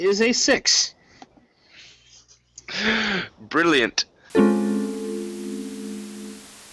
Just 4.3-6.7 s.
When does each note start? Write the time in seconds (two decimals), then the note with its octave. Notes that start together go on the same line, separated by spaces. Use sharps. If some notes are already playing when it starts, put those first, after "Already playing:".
4.35 G#3 C4 C#4 F4 A4